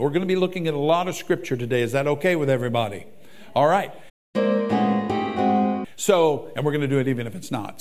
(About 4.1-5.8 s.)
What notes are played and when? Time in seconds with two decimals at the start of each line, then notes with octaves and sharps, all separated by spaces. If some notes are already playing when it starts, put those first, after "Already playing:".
4.35 G#3 A#3 C5 D5 E5
4.69 A#2 G#3 A3 B3 C#4 G#4
5.09 A3 D#4 G4 G#4
5.36 G#3 C4 F#4